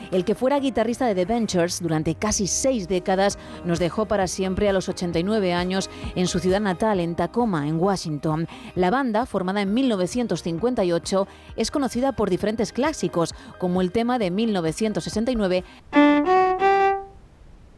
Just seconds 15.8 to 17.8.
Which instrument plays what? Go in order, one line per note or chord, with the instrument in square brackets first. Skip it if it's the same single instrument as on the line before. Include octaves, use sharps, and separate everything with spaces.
[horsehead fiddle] D4
F#4
G4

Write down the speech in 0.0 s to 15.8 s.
El que fuera guitarrista de The Ventures durante casi seis décadas nos dejó para siempre a los 89 años en su ciudad natal, en Tacoma, en Washington. La banda, formada en 1958, es conocida por diferentes clásicos, como el tema de 1969,